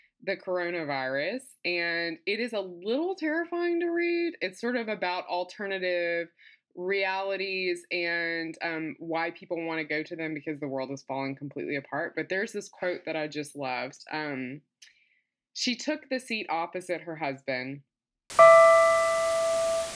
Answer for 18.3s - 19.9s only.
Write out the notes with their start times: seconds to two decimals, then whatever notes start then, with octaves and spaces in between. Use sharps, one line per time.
18.39 E5 D6